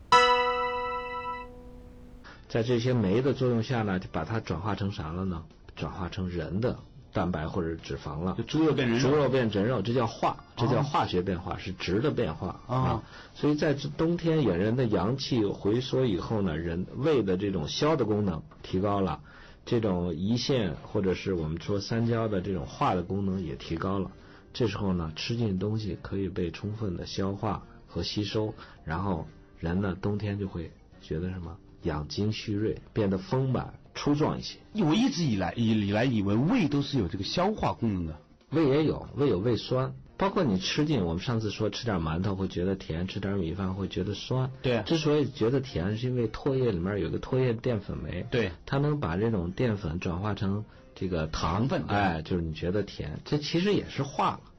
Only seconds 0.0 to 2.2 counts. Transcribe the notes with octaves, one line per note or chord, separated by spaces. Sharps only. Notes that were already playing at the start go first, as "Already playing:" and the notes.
B3 B5 E6